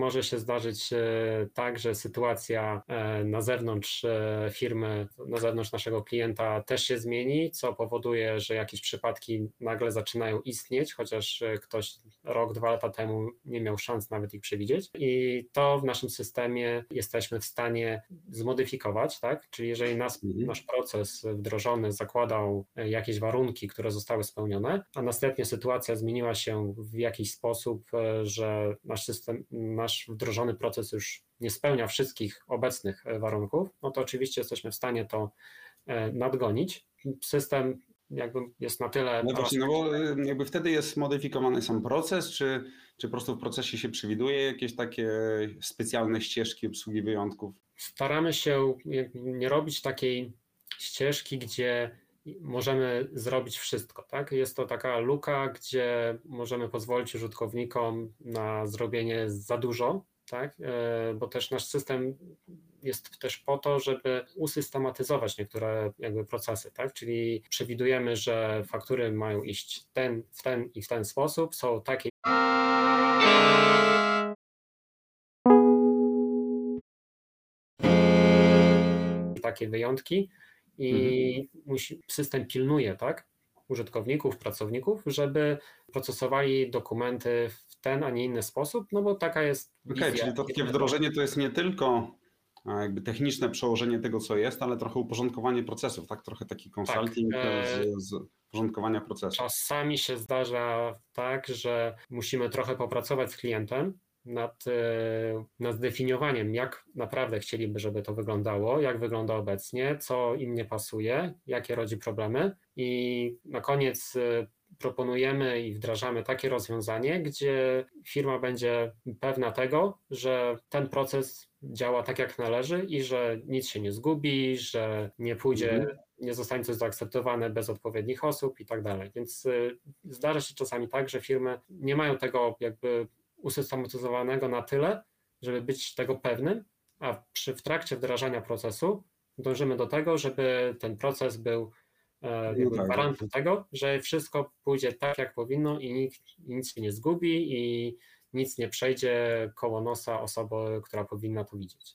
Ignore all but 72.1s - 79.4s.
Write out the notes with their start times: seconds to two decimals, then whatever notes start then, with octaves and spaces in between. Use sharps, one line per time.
72.26 C4 A#4 F5 D6 E6
73.21 G#3 A4 D5 E5
75.46 B3 G#4
77.81 F2 F3 G#3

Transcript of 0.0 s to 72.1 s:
Może się zdarzyć e, tak, że sytuacja na zewnątrz firmy, na zewnątrz naszego klienta też się zmieni, co powoduje, że jakieś przypadki nagle zaczynają istnieć, chociaż e, ktoś rok, dwa lata temu nie miał szans nawet ich przewidzieć. I to w naszym systemie jesteśmy w stanie zmodyfikować, tak? Czyli jeżeli nas, mhm. nasz proces wdrożony zakładał e, jakieś warunki, które zostały spełnione, a następnie sytuacja zmieniła się w jakiś sposób, e, że nasz system, nasz wdrożony proces już nie spełnia wszystkich obecnych warunków, no to oczywiście jesteśmy w stanie to nadgonić. System jakby jest na tyle. No właśnie, no bo y, jakby wtedy jest modyfikowany sam proces, czy, czy po prostu w procesie się przewiduje jakieś takie specjalne ścieżki obsługi wyjątków? Staramy się nie robić takiej ścieżki, gdzie możemy zrobić wszystko. Tak? Jest to taka luka, gdzie możemy pozwolić użytkownikom na zrobienie za dużo, tak? E, bo też nasz system jest też po to, żeby usystematyzować niektóre jakby procesy, tak? Czyli przewidujemy, że faktury mają iść ten, w ten i w ten sposób, są takie